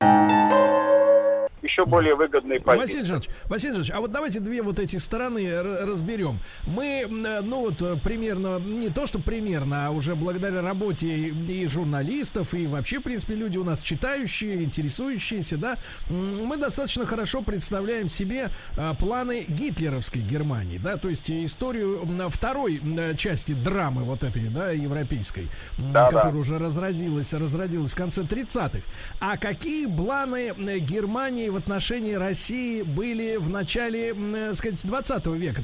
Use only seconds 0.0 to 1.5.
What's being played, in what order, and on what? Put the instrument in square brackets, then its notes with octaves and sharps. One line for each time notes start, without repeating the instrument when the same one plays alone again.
[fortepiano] G#2 [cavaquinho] G5
[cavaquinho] A5
[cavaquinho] C5 C6 [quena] C#5